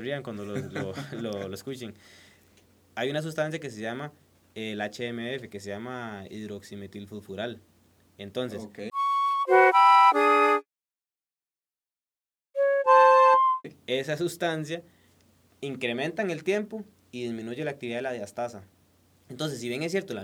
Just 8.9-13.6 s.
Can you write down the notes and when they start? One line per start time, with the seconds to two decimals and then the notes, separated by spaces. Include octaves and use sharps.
8.95 C#6
9.48 F#4 B4 C5
9.72 G5 B5 E6
10.14 D4 G#4 D#6
12.56 C#5
12.87 C5 A5 C6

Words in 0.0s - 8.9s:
rían cuando lo, lo, lo, escuchen. Hay una sustancia que se llama el HMF, que se llama hidroximetilfosfural. Entonces,